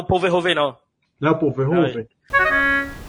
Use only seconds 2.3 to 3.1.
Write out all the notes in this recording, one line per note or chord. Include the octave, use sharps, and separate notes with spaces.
C#5
F#4
D#5
C#4